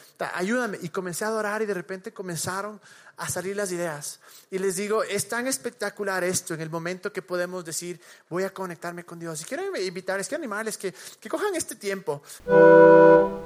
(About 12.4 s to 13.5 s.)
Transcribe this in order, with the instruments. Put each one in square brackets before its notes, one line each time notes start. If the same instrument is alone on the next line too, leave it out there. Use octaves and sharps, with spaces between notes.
[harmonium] E3 G3 B4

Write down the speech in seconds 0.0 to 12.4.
ayúdame. Y comencé a adorar y de repente comenzaron a salir las ideas. Y les digo, es tan espectacular esto en el momento que podemos decir, voy a conectarme con Dios. Y quiero invitarles, quiero animarles que, que cojan este tiempo